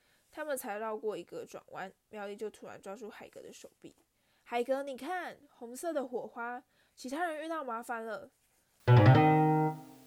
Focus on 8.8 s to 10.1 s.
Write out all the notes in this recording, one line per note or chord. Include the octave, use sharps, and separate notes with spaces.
B2
G#2
C3
D#3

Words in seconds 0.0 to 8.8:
他们才绕过一个转弯，妙丽就突然抓住海格的手臂：“海格，你看，红色的火花！其他人遇到麻烦了。